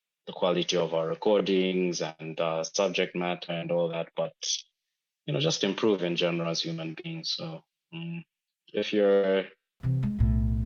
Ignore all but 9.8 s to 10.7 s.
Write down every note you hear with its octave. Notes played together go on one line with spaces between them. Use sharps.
C3 E3
G#3
B1 A2